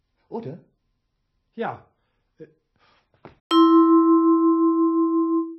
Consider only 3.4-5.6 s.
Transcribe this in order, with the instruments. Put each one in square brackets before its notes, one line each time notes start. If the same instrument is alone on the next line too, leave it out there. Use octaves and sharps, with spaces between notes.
[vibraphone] E4 C6